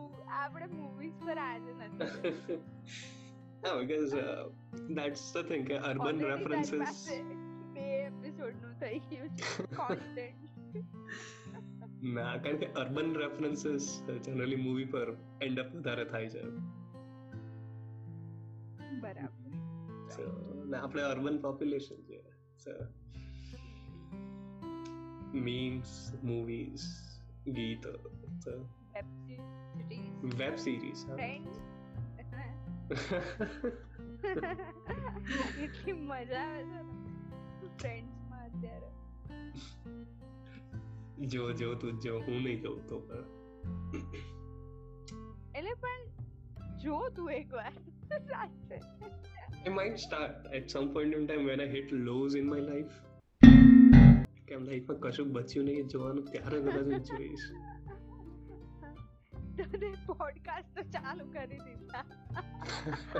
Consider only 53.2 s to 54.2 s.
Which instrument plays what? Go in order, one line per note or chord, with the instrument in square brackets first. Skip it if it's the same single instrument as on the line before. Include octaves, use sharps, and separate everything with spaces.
[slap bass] F#1 E2 C3 A#3 C4
F#1 E2 C3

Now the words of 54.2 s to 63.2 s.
કે આમ લાઈફમાં કશું બચ્યું નહીં જોવાનું ત્યારે કદાચ હું જોઈશ તને પોડકાસ્ટ તો ચાલુ કરી દીધા